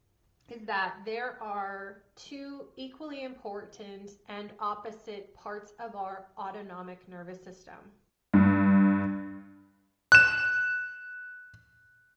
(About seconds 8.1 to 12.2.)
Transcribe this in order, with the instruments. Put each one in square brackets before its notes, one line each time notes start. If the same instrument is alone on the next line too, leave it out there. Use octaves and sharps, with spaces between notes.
[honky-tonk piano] G2
[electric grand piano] F#6 E7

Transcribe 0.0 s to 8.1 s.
is that there are two equally important and opposite parts of our autonomic nervous system.